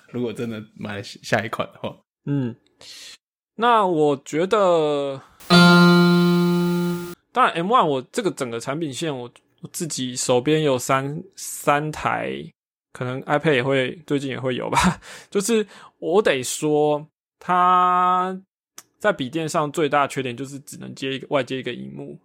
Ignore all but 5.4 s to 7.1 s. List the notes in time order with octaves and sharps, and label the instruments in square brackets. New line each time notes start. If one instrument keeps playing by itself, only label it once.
[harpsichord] F3 F4